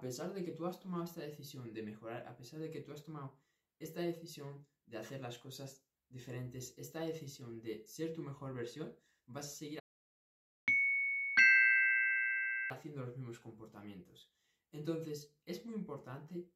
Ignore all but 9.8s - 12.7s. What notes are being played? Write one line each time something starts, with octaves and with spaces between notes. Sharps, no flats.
C#7
G6 B6 C7 E7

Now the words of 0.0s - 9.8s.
pesar de que tú has tomado esta decisión de mejorar, a pesar de que tú has tomado esta decisión de hacer las cosas diferentes, esta decisión de ser tu mejor versión, vas a seguir